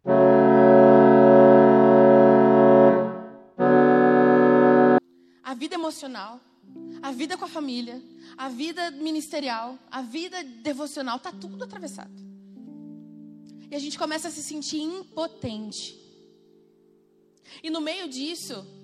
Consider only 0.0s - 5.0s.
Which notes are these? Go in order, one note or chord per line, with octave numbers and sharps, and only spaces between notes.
C#3 F#3 A3
D3 F#3 B3